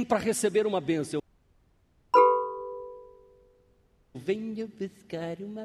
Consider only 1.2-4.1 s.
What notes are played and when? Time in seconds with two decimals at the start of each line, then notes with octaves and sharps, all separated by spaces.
2.14 G4 A4 B4 B5